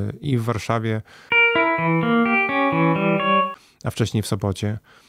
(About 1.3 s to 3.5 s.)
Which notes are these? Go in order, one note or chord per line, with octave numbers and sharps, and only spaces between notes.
A#4
E4
E3
A#3
G4
C#4
E3
G3
C#5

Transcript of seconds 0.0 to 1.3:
i w Warszawie,